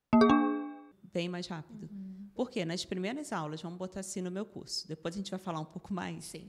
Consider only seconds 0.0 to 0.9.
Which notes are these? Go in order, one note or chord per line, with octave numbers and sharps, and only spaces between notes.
A#3
G#4
D4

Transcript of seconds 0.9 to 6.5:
bem mais rápido. Uhum. Porque nas primeiras aulas, vamos botar assim no meu curso, depois a gente vai falar um pouco mais, Sim.